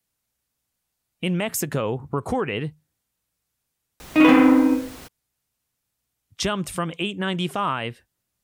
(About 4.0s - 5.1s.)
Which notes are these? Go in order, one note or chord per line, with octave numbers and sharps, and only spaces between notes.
C4 C#4 D#4 B4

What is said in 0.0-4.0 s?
in Mexico recorded